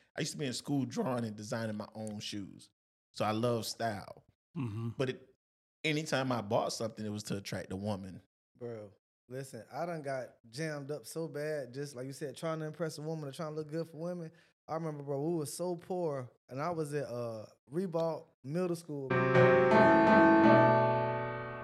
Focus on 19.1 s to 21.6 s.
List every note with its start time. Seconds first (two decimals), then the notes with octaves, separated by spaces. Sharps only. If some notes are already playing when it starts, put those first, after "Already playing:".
Already playing: C3 F#3 C4
19.34 C3 F#3 C4
19.71 F#2 E3 A3
20.07 F#2 E3 A3
20.44 B2 A3 D4